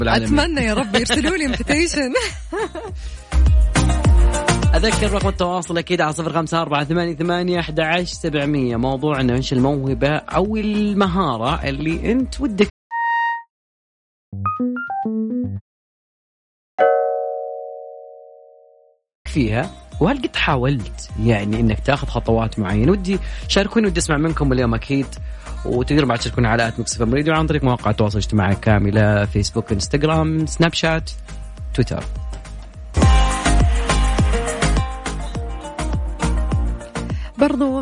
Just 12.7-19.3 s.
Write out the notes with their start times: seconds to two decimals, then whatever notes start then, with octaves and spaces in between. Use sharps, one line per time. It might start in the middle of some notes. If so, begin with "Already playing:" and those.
12.93 A#5
14.33 G2
14.46 D#6
14.60 B3
14.76 F6
14.90 G5
15.05 A3
15.30 B3
15.44 G2
16.79 A#4 C#5 D#5 F#5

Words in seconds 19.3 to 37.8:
فيها؟ وهل قد حاولت يعني إنك تاخذ خطوات معينة؟ ودي شاركوني ودي أسمع منكم اليوم أكيد. وتقدروا بعد تشاركونا على at Mix FM Radio عن طريق مواقع التواصل الاجتماعي كاملة فيسبوك إنستغرام سناب شات تويتر. برضو